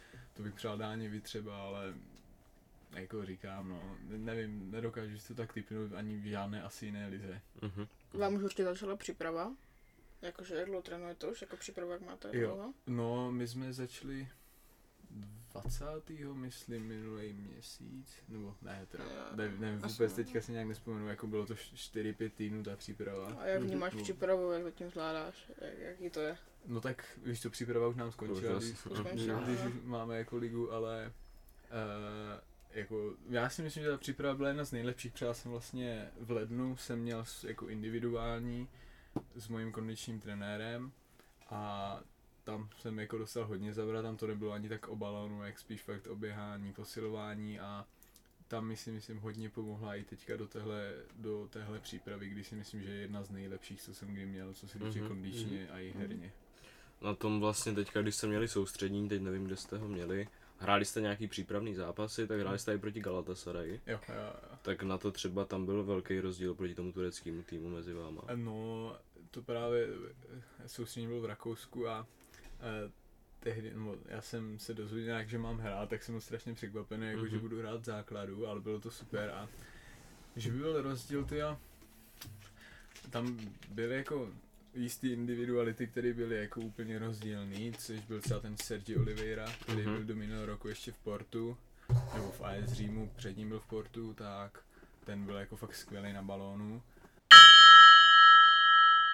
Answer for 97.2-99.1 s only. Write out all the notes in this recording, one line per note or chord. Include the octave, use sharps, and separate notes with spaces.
E6 G#6 A#6 F#7 G7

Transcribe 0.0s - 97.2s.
to bych přál dáně vy třeba, ale jako říkám, no, nevím, nedokážu si to tak typnout ani v žádné asi jiné lize. Mhm. Vám už určitě začala příprava? Jakože jak dlouho trénujete už, jako příprava jak máte Jo. dlouho? No, my jsme začali 20. myslím minulý měsíc, nebo ne, teda, Jo. nevím, vůbec ne. teďka si nějak nespomenu, jako bylo to 4-5 týdnů ta příprava. A jak vnímáš No. přípravu, jak zatím zvládáš, jak, jaký to je? No tak, víš to, příprava už nám skončila, Už když, když, máme jako ligu, ale uh, jako, já si myslím, že ta příprava byla jedna z nejlepších, třeba jsem vlastně v lednu jsem měl jako individuální s mojím kondičním trenérem a tam jsem jako dostal hodně zabrat, tam to nebylo ani tak o balonu, jak spíš fakt o běhání, posilování a tam mi si myslím hodně pomohla i teďka do téhle, do téhle přípravy, kdy si myslím, že je jedna z nejlepších, co jsem kdy měl, co se týče Mhm, kondičně a i herně. Na tom vlastně teďka, když jste měli soustřední, teď nevím, kde jste ho měli, hráli jste nějaký přípravný zápasy, tak hráli jste i proti Galatasaray. Jo, jo, jo. Tak na to třeba tam byl velký rozdíl proti tomu tureckému týmu mezi váma. No, to právě eh, soustředění byl v Rakousku a eh, tehdy, no, já jsem se dozvěděl nějak, že mám hrát, tak jsem byl strašně překvapený, jako, že Mhm. budu hrát v základu, ale bylo to super a že by byl rozdíl, ty tam byly jako jistý individuality, které byly jako úplně rozdílný, což byl třeba ten Sergio Oliveira, který Mhm. byl do minulého roku ještě v Portu, nebo v AS Římu, předtím byl v Portu, tak ten byl jako fakt skvělý na balónu,